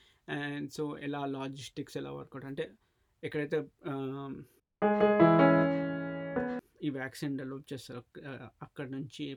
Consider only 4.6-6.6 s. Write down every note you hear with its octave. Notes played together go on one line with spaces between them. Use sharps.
G#3 G#4
G#3 G#4
E3 E4
C#4
B3